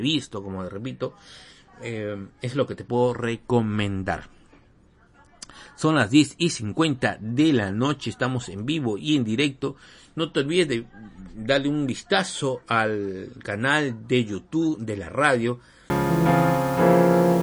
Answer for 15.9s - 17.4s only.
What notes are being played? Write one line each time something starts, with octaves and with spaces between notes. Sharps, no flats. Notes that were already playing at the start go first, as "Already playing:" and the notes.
Already playing: C#2 C#3 F3
E3
C#3 F3 C4 F4 G#4
C#3 E3 F3 A#3 E4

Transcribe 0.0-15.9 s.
visto, como repito, eh, es lo que te puedo recomendar. Son las 10 y 50 de la noche, estamos en vivo y en directo. No te olvides de darle un vistazo al canal de YouTube de la radio,